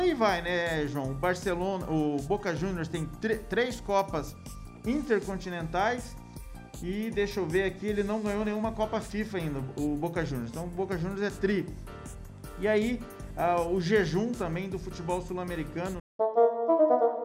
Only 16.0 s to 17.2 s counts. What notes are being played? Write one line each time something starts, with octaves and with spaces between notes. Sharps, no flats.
A3
A#3
E4
D#4
B3
A#3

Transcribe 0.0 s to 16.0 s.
aí vai, né, João? O Barcelona, o Boca Juniors tem três Copas intercontinentais e deixa eu ver aqui, ele não ganhou nenhuma Copa FIFA ainda, o Boca Juniors. Então, o Boca Juniors é tri. E aí, uh, o jejum também do futebol sul-americano,